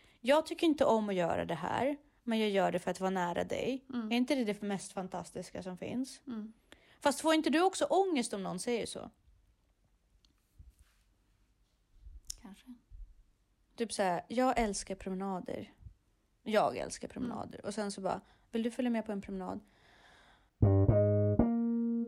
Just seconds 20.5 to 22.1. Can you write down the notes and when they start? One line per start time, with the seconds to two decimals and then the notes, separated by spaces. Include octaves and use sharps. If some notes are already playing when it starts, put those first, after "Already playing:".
20.62 G2
20.88 G#2
21.39 A#3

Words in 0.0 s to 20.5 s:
Jag tycker inte om att göra det här. Men jag gör det för att vara nära dig. Är inte det det mest fantastiska som finns? Mm. Fast får inte du också ångest om någon säger så? Kanske. Typ så här, jag älskar promenader. Jag älskar promenader. Och sen så bara, vill du följa med på en promenad?